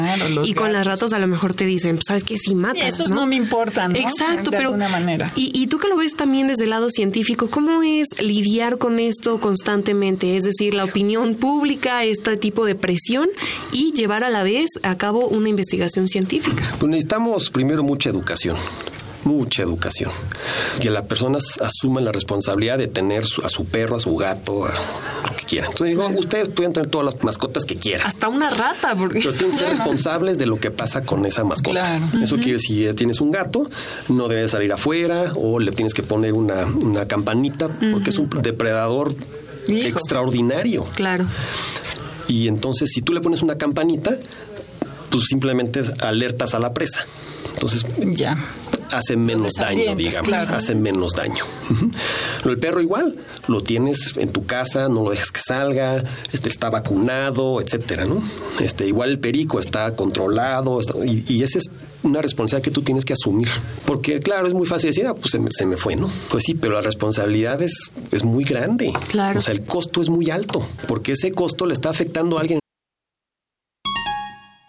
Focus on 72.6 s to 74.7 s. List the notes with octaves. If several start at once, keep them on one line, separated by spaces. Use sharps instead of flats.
C#6
A#5
G#5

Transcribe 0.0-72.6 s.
Claro, y gatos. con las ratas a lo mejor te dicen, pues, sabes que si matas, sí, esos ¿no? no me importan, ¿no? Exacto, de pero alguna manera. Y, y tú que lo ves también desde el lado científico, ¿cómo es lidiar con esto constantemente? Es decir, la opinión pública, este tipo de presión y llevar a la vez a cabo una investigación científica. Pues necesitamos primero mucha educación mucha educación. Que las personas asuman la responsabilidad de tener a su perro, a su gato, a lo que quieran. Entonces digo, ustedes pueden tener todas las mascotas que quieran. Hasta una rata. Porque... Pero tienen que ser responsables de lo que pasa con esa mascota. Claro. Eso uh -huh. quiere decir, si tienes un gato, no debe salir afuera o le tienes que poner una, una campanita porque uh -huh. es un depredador Hijo. extraordinario. Claro. Y entonces, si tú le pones una campanita, pues simplemente alertas a la presa. Entonces, ya hace menos daño, digamos, claro. hace menos daño. El perro igual, lo tienes en tu casa, no lo dejes que salga, este está vacunado, etcétera, ¿no? Este igual el perico está controlado está, y, y, ese es una responsabilidad que tú tienes que asumir. Porque, claro, es muy fácil decir, ah, pues se me, se me fue, ¿no? Pues sí, pero la responsabilidad es, es muy grande. Claro. O sea, el costo es muy alto, porque ese costo le está afectando a alguien